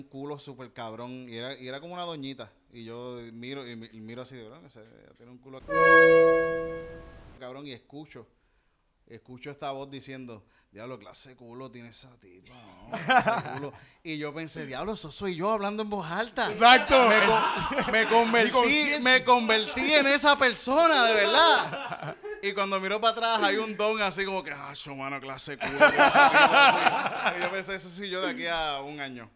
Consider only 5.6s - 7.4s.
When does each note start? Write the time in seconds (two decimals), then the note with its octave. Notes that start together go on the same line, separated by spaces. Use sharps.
5.71 E3 C#5